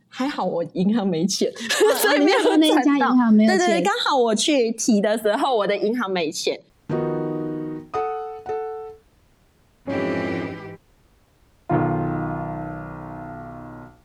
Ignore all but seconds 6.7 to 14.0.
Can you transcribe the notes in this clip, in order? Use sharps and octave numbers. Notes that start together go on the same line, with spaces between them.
D#3 F3 B3 D#4 F#4
A4 F#5 D#6
A4 F#5
F2 G#2 E3 C#4 G4 C#5
B1 D#3 F4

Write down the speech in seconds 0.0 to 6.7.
还好我银行没钱，所以没有那家银行没有对对对，刚好我去提的时候，我的银行没钱。